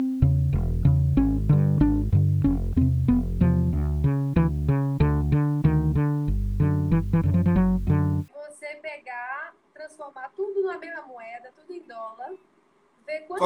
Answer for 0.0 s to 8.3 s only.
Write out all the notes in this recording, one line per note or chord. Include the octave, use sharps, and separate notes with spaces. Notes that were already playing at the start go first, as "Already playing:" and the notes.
Already playing: C4
E2 C#3
E1
E2 C#3
G#1 C#4
G2 D3
G#1 D4
G2 D3
F1 C#4
E2 C3 C4
F1 B3
E2 C3 F3
D2
C#3
D2 E3
C#3
D2 D3
D3
D2 D#3
D3
G1
F#2 D3
G1 E3
E3
F#2 D3
F3
F3
F#1 F#3
F#2 D3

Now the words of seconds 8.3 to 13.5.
você pegar, transformar tudo na mesma moeda, tudo em dólar, ver quanto